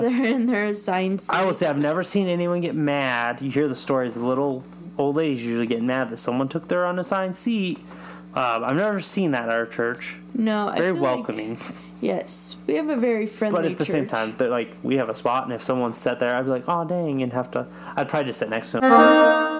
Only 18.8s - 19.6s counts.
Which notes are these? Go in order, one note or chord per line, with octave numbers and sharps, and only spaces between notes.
C4
A#3
D#4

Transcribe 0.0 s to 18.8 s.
If they're in their assigned seat. I will say, I've never seen anyone get mad. You hear the stories, little old ladies usually get mad that someone took their unassigned seat. Um, I've never seen that at our church. No, I Very feel like- welcoming. yes, we have a very friendly. but at the same time, they're like, we have a spot, and if someone sat there, I'd be like, oh, dang, and have to, I'd probably just sit next to